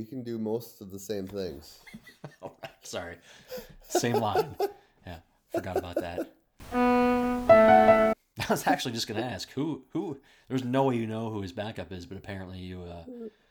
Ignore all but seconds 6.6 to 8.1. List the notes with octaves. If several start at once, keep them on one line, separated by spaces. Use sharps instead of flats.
B3
A3 E5
F#5
E5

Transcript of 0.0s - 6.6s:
He can do most of the same things. Sorry. Same line. yeah, forgot about that.